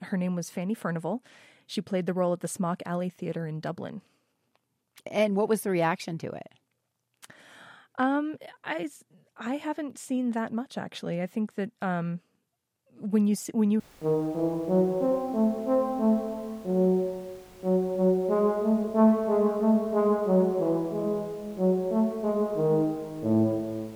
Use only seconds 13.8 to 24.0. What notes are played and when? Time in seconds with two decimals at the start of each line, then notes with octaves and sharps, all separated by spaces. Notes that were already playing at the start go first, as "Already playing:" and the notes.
14.02 D#3
14.35 E3
14.68 F#3
15.01 C4
15.34 A3
15.66 C4
15.99 A3
16.65 F#3
17.63 F#3
17.97 F#3
18.29 G#3
18.62 A3
18.95 A3
19.28 G#3
19.61 A3
19.93 G#3
20.27 F#3
20.59 E3
20.92 G#3
21.58 F#3
21.91 A3
22.23 G#3
22.56 D#3
23.22 A2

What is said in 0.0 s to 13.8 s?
her name was Fanny Furnival. She played the role at the Smock Alley Theatre in Dublin. And what was the reaction to it? Um, I I haven't seen that much actually. I think that um, when you when you